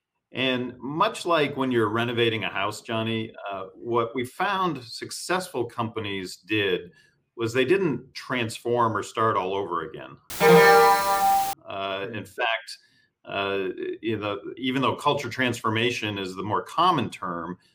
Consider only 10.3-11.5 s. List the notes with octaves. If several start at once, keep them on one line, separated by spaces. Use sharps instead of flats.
G3 A#4
F3
G3